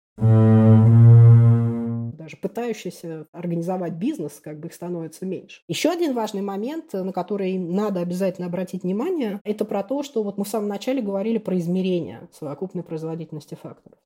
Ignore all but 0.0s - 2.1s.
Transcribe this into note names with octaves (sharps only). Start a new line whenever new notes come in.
A2
A#2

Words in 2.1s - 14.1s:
Даже пытающиеся организовать бизнес, как бы их становится меньше. Еще один важный момент, на который надо обязательно обратить внимание, это про то, что вот мы в самом начале говорили про измерение совокупной производительности факторов.